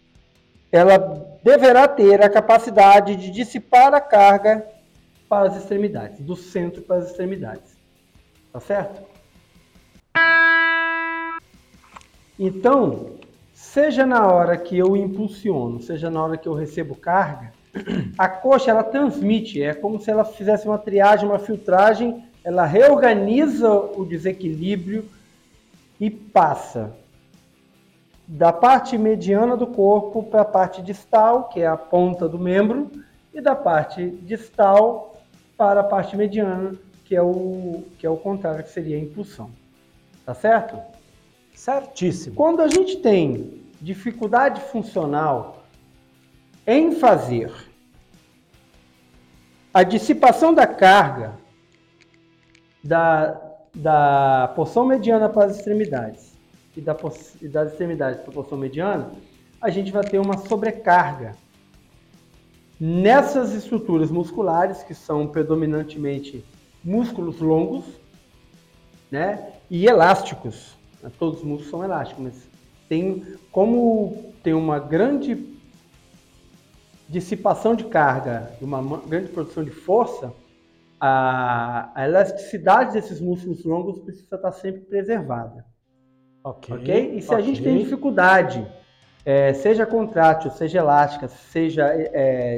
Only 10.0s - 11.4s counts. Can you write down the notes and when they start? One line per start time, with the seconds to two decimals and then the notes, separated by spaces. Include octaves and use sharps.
10.16 E4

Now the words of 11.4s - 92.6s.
Então, seja na hora que eu impulsiono, seja na hora que eu recebo carga, a coxa ela transmite, é como se ela fizesse uma triagem, uma filtragem, ela reorganiza o desequilíbrio e passa da parte mediana do corpo para a parte distal, que é a ponta do membro, e da parte distal para a parte mediana, que é o que é o contrário, que seria a impulsão. Tá certo? Certíssimo. Quando a gente tem dificuldade funcional em fazer a dissipação da carga da, da porção mediana para as extremidades e, da, e das extremidades para a porção mediana, a gente vai ter uma sobrecarga nessas estruturas musculares que são predominantemente músculos longos, né, e elásticos. Todos os músculos são elásticos, mas tem como tem uma grande dissipação de carga e uma ma- grande produção de força, a, a elasticidade desses músculos longos precisa estar sempre preservada. Ok. E se a gente tem dificuldade, é, seja contrátil, seja elástica, seja é,